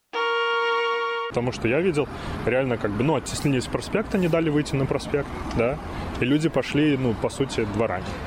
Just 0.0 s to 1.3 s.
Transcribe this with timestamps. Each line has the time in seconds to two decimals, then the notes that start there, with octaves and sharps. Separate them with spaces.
0.13 A#4 C#6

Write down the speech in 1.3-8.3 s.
тому, что я видел, реально как бы, ну, оттеснили с проспекта, не дали выйти на проспект, да, и люди пошли, ну, по сути, дворами.